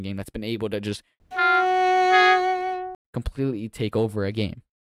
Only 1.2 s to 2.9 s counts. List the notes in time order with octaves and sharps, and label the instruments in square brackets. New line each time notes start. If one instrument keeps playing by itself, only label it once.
[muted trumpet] F4 [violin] F#4
[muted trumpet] G#4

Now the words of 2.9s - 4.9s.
completely take over a game.